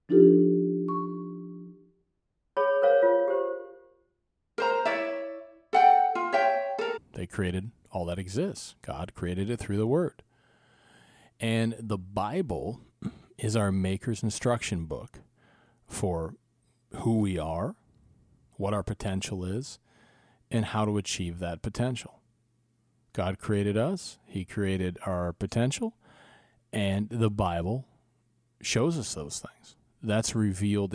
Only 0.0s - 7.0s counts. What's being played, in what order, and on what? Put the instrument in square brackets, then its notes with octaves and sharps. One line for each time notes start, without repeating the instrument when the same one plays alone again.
[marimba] F3 D4 D#4 F4 G4 A4
C#6
[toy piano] G#4 C#5 B5
A#4 C5 C#5 F5
F4 C#5
G4 C5
[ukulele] A#4 C5 A#5
E4 C#5 D5 E5
A4 F#5 G5
F4
C#5 E5 G5
A4 A#4